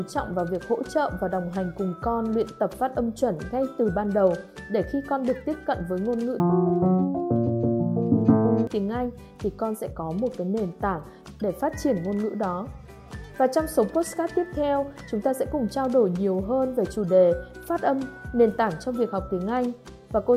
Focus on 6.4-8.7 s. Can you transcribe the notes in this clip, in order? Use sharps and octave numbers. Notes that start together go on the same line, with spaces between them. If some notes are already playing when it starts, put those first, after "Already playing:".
Already playing: F3
F#4
F4
F#3
C#4
F4
A#2
A#2
A#2
F3
A#3
A2
A2
A#3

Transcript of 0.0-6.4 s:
trọng vào việc hỗ trợ và đồng hành cùng con luyện tập phát âm chuẩn ngay từ ban đầu để khi con được tiếp cận với ngôn ngữ